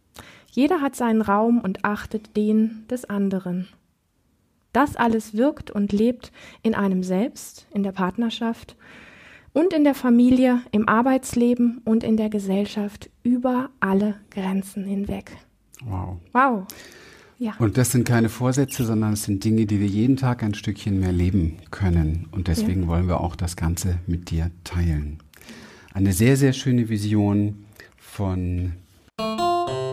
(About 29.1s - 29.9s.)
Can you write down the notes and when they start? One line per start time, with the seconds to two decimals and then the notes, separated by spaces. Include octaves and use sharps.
29.19 A3
29.38 F4
29.67 C3